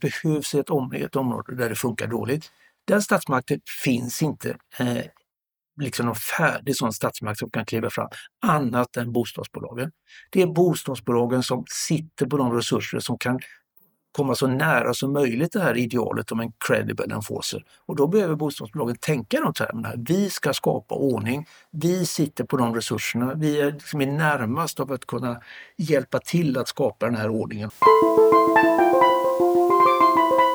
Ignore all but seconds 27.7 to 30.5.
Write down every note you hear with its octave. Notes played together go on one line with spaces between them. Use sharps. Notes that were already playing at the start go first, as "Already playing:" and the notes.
C6
A4 B5
E4
A4
E4 C6
E4
A5
E4
F4 G5
C5
B5
C5
C5
F4
F4
G4 C6
C6
C5 D6
E4 C6
E4 B5
C5
B5